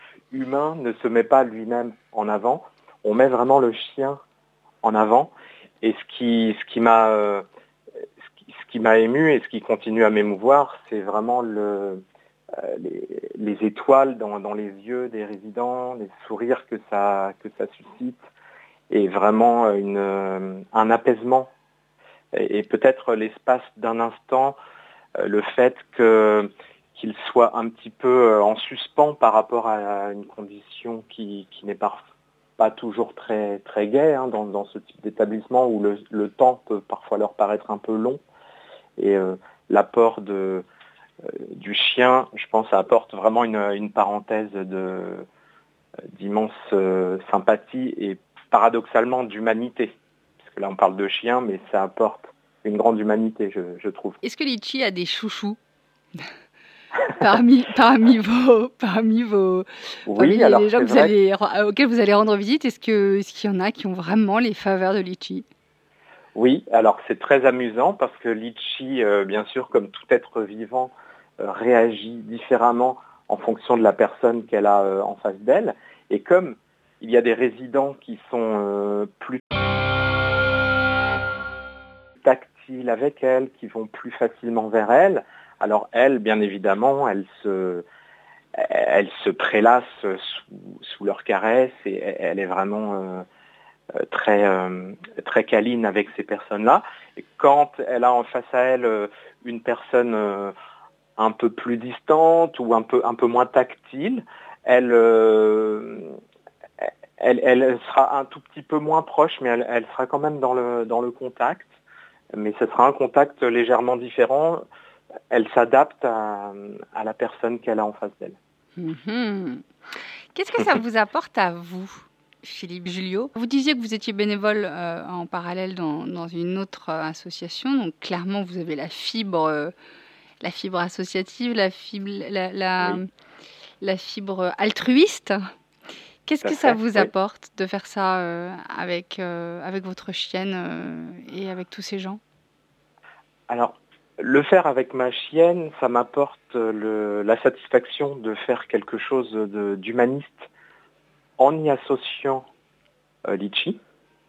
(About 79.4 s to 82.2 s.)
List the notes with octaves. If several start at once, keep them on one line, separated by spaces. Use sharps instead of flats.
C2 G2 G3 C4 C#6 F6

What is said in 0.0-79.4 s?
humain ne se met pas lui-même en avant. On met vraiment le chien en avant. Et ce qui, ce qui m'a euh, ce qui, m'a ému et ce qui continue à m'émouvoir, c'est vraiment le, euh, les, étoiles dans, les yeux des résidents, les sourires que ça, que ça suscite, et vraiment une, un apaisement. et peut-être l'espace d'un instant, euh, le fait qu'il soit un petit peu euh, en suspens par rapport à une condition qui, n'est pas, pas toujours très, très gaie hein, dans, ce type d'établissement où le, temps peut parfois leur paraître un peu long. Et euh, l'apport du chien, je pense, apporte vraiment une, parenthèse d'immense sympathie et paradoxalement d'humanité. Parce que là, on parle de chien, mais ça apporte une grande humanité, je, trouve. Est-ce que Litchi a des chouchous parmi, parmi vos, parmi vos, oui, les gens vous allez, auxquels vous allez rendre visite, est-ce que, est qu'il y en a qui ont vraiment les faveurs de Litchi? Oui, alors c'est très amusant parce que Litchi, euh, bien sûr, comme tout être vivant, euh, réagit différemment en fonction de la personne qu'elle a euh, en face d'elle. Et comme il y a des résidents qui sont plus